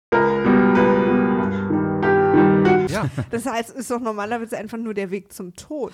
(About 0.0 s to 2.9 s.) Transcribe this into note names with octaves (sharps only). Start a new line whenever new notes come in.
C#2 A#4
B2 G3
C#2 B4
B2 G3
G2
D#3 G3
G2 G4
D#3 G3
F#4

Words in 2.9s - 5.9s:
Ja. Das heißt, ist doch normalerweise einfach nur der Weg zum Tod.